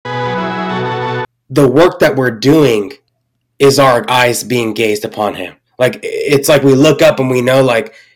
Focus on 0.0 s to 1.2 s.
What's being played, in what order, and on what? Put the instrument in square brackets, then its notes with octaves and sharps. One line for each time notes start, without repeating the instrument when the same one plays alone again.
[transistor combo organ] B2 G#4 B4
F#3
E4 G#4
F#3
B2 F#4 A4
F#4 A4
B2
F#4 A4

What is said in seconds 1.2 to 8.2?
the work that we're doing is our eyes being gazed upon him. Like it's like we look up and we know like